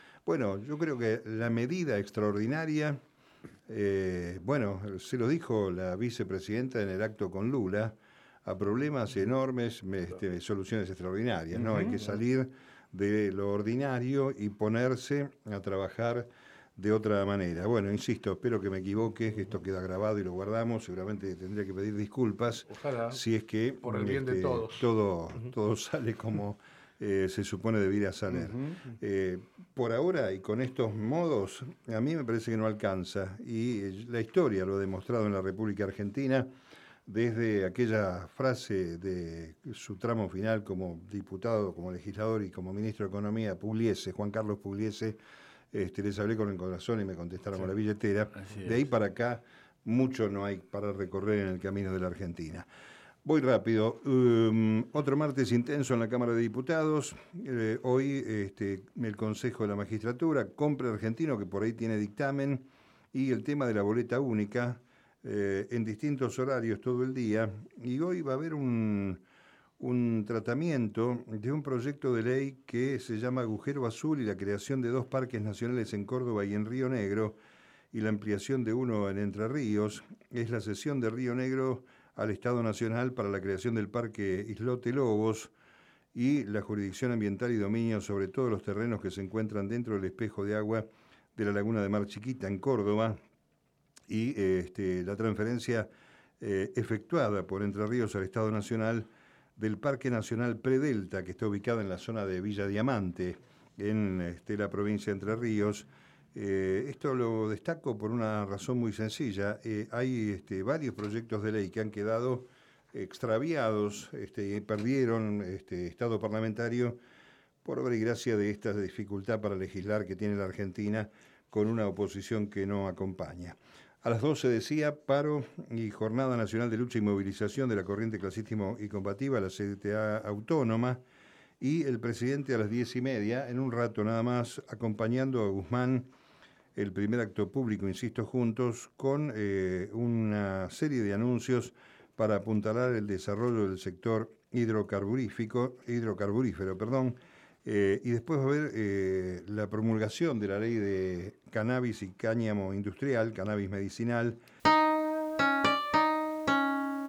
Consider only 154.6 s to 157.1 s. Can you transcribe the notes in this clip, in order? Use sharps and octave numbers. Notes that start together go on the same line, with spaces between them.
D#4
C#4
D5
D#4
C#4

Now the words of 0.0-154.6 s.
Bueno, yo creo que la medida extraordinaria, eh, bueno, se lo dijo la vicepresidenta en el acto con Lula, a problemas enormes, este, soluciones extraordinarias, ¿no? Hay que salir de lo ordinario y ponerse a trabajar de otra manera. Bueno, insisto, espero que me equivoque, que esto queda grabado y lo guardamos, seguramente tendría que pedir disculpas Ojalá, si es que por el bien de este, todos. todo, todo sale como eh, se supone debiera salir. Eh, por ahora y con estos modos, a mí me parece que no alcanza y eh, la historia lo ha demostrado en la República Argentina desde aquella frase de su tramo final como diputado, como legislador y como ministro de Economía, Pugliese, Juan Carlos Pugliese, este, les hablé con el corazón y me contestaron con la billetera. De ahí para acá, mucho no hay para recorrer en el camino de la Argentina. Voy rápido. Um, otro martes intenso en la Cámara de Diputados. Eh, hoy este, el Consejo de la Magistratura, compra argentino que por ahí tiene dictamen y el tema de la boleta única eh, en distintos horarios todo el día y hoy va a haber un, un tratamiento de un proyecto de ley que se llama Agujero Azul y la creación de dos parques nacionales en Córdoba y en Río Negro y la ampliación de uno en Entre Ríos. Es la sesión de Río Negro al Estado Nacional para la creación del Parque Islote Lobos y la jurisdicción ambiental y dominio sobre todos los terrenos que se encuentran dentro del espejo de agua de la Laguna de Mar Chiquita en Córdoba, y este, la transferencia eh, efectuada por Entre Ríos al Estado Nacional del Parque Nacional Predelta, que está ubicado en la zona de Villa Diamante, en este, la provincia de Entre Ríos. Eh, esto lo destaco por una razón muy sencilla. Eh, hay este, varios proyectos de ley que han quedado extraviados este, perdieron este, estado parlamentario por obra y gracia de esta dificultad para legislar que tiene la Argentina con una oposición que no acompaña. A las 12 decía paro y jornada nacional de lucha y movilización de la corriente clasísimo y combativa, la CTA autónoma, y el presidente a las diez y media, en un rato nada más, acompañando a Guzmán, el primer acto público, insisto, juntos, con eh, una serie de anuncios para apuntalar el desarrollo del sector hidrocarburífico, hidrocarburífero, perdón, eh, y después va a haber eh, la promulgación de la ley de cannabis y cáñamo industrial, cannabis medicinal,